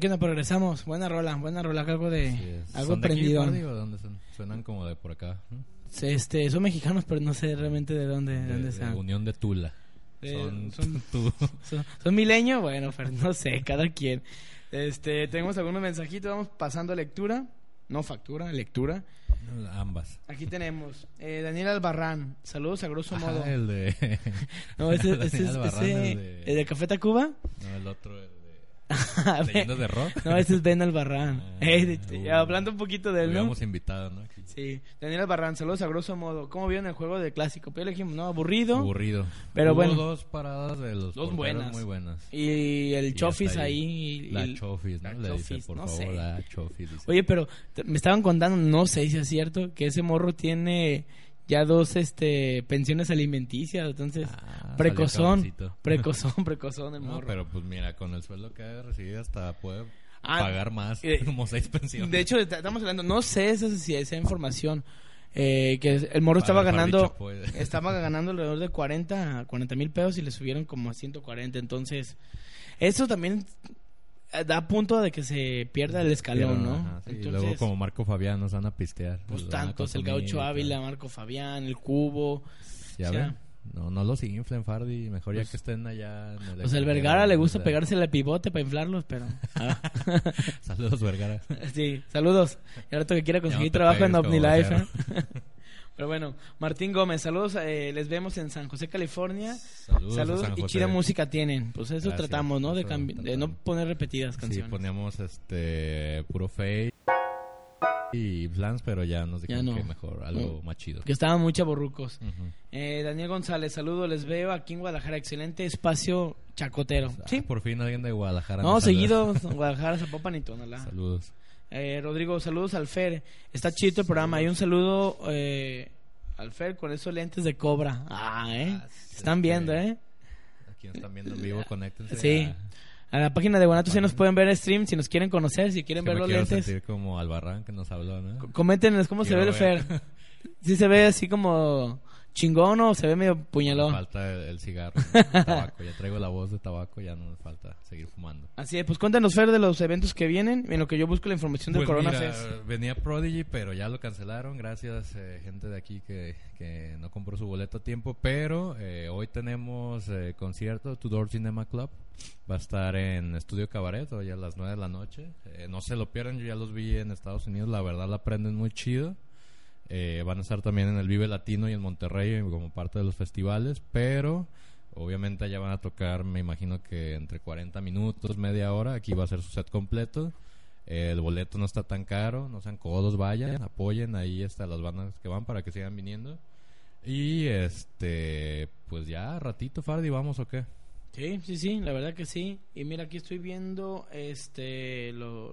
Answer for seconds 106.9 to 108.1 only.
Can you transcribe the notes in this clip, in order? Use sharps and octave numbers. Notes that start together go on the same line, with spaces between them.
C5 F5 F#5 G#5 A#5 C#6
E5 F#5 B5 D#6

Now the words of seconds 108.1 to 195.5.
y Plans, pero ya nos dijeron no. que mejor, algo No. más chido. Que estaban muy chaborrucos. Eh, Daniel González, saludos. Les veo aquí en Guadalajara. Excelente espacio chacotero. Ah, Sí. Por fin alguien de Guadalajara. No, seguido Guadalajara, Zapopan y Tonalá. Saludos. Eh, Rodrigo, saludos al Fer. Está chido el programa. Y un saludo eh, al Fer con esos lentes de cobra. Ah, ¿eh? Ah, sí, Están viendo, ¿eh? Aquí nos están viendo en vivo, conéctense. Sí. A la página de Guanatos ya nos pueden ver stream si nos quieren conocer, si quieren Que ver me los quiero lentes. sentir como Albarrán que nos habló, ¿no? C- Coméntenos cómo se ve el. Fer. Si se ve así como chingón o se ve medio Me puñalón. falta el, el cigarro, el tabaco. Ya traigo la voz de tabaco, ya no me falta seguir fumando. Así es, pues cuéntanos Fer de los eventos que vienen, en lo que yo busco la información del Pues Corona mira, Fest. venía Prodigy, pero ya lo cancelaron. Gracias, eh, gente de aquí que, que no compró su boleto a tiempo. Pero eh, hoy tenemos eh, concierto, Tudor Cinema Club. Va a estar en Estudio Cabaret, hoy a las 9 de la noche. Eh, no se lo pierdan, yo ya los vi en Estados Unidos. La verdad, la aprenden muy chido. Eh, van a estar también en el Vive Latino y en Monterrey como parte de los festivales. Pero obviamente allá van a tocar, me imagino que entre 40 minutos, media hora. Aquí va a ser su set completo. Eh, el boleto no está tan caro, no sean codos, vayan, apoyen ahí hasta las bandas que van para que sigan viniendo. Y este, pues ya, ratito, Fardi, ¿vamos o qué? Sí, sí, sí, la verdad que sí. Y mira, aquí estoy viendo este lo,